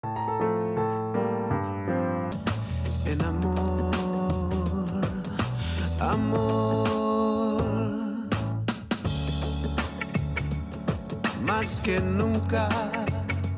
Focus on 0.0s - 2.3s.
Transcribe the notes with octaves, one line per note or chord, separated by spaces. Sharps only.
A2 A5
A#5
A4 A5
F3 A3
A2 A4 A5
G3 A#3
G2
F3 C4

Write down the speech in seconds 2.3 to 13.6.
en amor. Que nunca